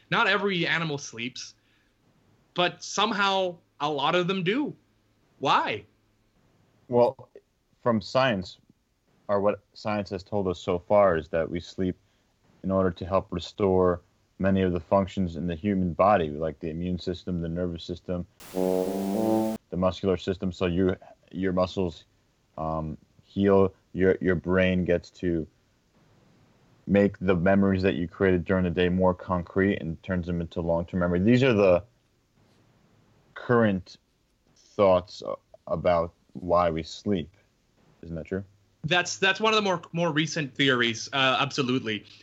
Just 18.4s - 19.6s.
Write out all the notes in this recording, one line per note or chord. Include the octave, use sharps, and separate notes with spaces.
F#2
G2
A2